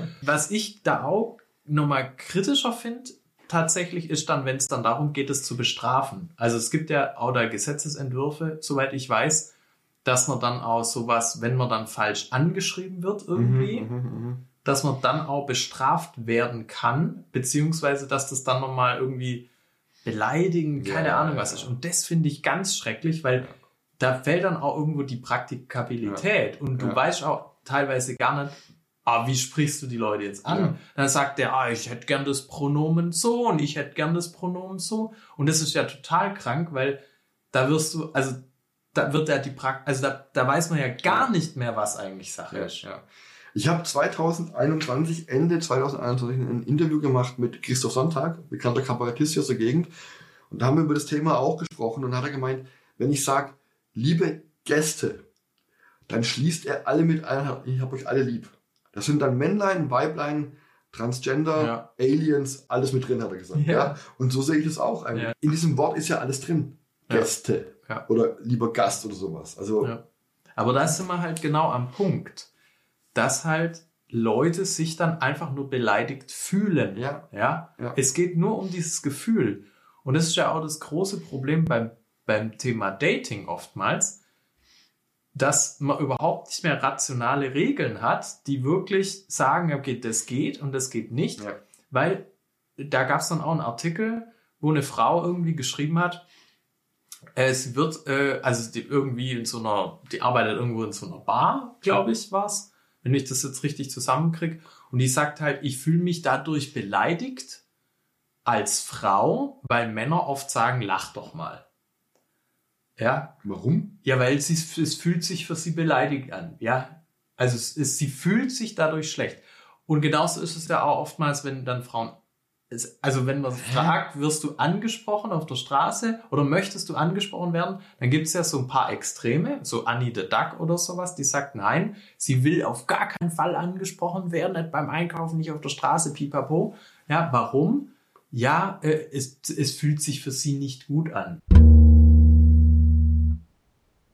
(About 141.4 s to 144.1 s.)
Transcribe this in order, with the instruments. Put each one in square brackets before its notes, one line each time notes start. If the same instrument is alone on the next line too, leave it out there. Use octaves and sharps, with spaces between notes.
[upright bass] D#2 E3